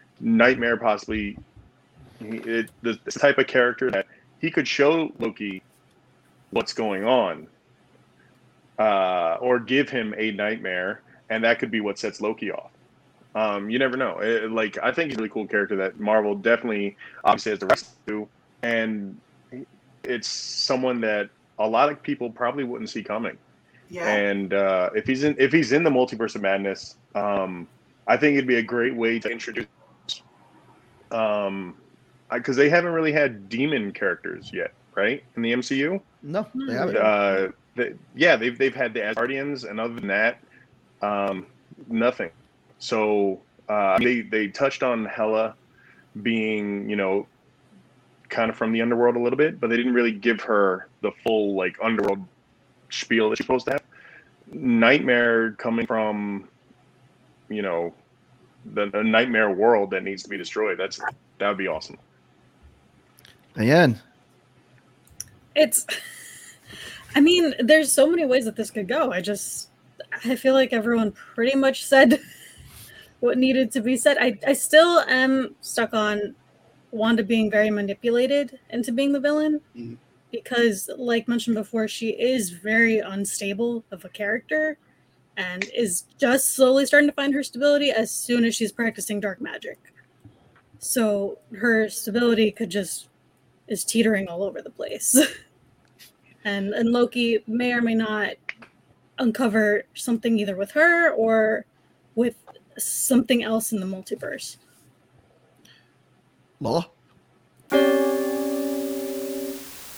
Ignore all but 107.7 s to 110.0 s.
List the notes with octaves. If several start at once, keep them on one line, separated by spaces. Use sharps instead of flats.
C4 C#4 G4 C#5 D5